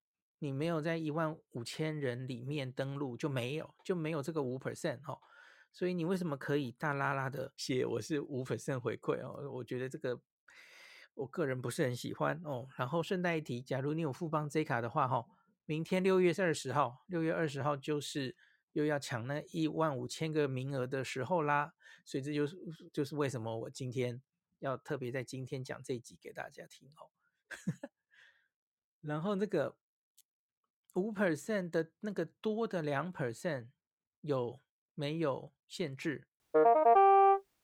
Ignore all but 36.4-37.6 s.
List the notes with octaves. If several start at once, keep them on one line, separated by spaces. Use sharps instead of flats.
D#3
A#3
D#4
A#3
G4